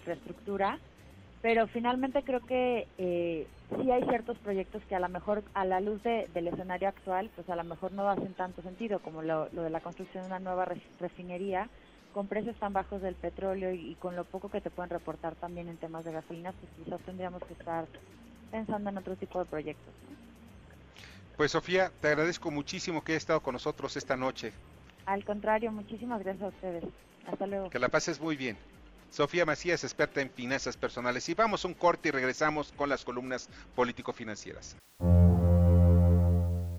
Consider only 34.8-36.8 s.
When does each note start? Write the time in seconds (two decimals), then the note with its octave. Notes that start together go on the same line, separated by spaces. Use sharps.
35.01 F2
35.32 F2